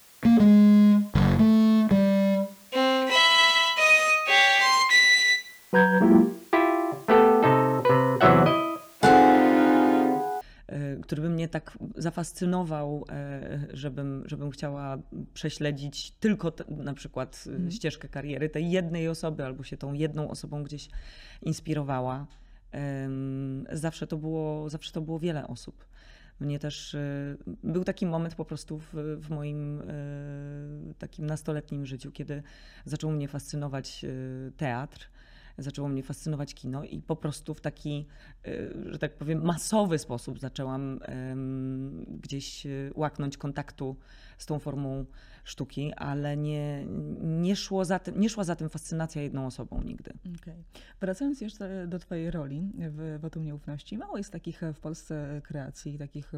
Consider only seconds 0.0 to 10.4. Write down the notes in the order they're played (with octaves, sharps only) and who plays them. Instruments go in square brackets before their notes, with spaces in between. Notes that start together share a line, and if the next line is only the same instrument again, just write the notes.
[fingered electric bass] A#3
G#3
F#1
A3
G3
[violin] C4
E5 B5
D#5 D#6
G4 C#5
C6
B6
[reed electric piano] F#3 B4 A#5 G6 G#6
F#3 G#3 A#3 E4 F4 G4
[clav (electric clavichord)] E4 F4 G4
A3 B3 G4 A4
C3 D#4 A4
C3 B4
E2 C3 E3 F#3 E5 F#5
E4 D#5
[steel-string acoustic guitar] D3 C4 G4 [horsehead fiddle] D#4 F4 [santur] G#4 B4 F#5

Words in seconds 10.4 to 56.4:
e, który by mnie tak zafascynował, e, żebym, żebym chciała prześledzić tylko te, na przykład e, ścieżkę kariery tej jednej osoby, albo się tą jedną osobą gdzieś inspirowała. Zawsze to było, zawsze to było wiele osób. Mnie też e, był taki moment po prostu w, w moim e, takim nastoletnim życiu, kiedy zaczął mnie fascynować e, teatr, zaczęło mnie fascynować kino i po prostu w taki, e, że tak powiem, masowy sposób zaczęłam gdzieś e, łaknąć kontaktu z tą formą sztuki, ale nie, nie, szło za tym, nie szła za tym fascynacja jedną osobą nigdy. Okej. Wracając jeszcze do Twojej roli w Wotum Nieufności, mało jest takich w Polsce kreacji, takich